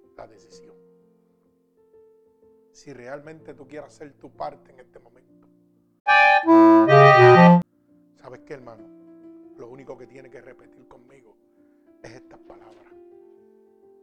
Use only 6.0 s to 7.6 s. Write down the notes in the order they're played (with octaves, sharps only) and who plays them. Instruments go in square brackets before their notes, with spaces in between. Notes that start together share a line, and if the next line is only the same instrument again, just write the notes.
[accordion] D5 G5 G#5
[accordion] A2 [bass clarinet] E4
[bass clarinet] C#3 [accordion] G4 D#5
[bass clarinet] B2
F3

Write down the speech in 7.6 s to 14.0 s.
¿sabes qué, hermano? Lo único que tiene que repetir conmigo es estas palabras.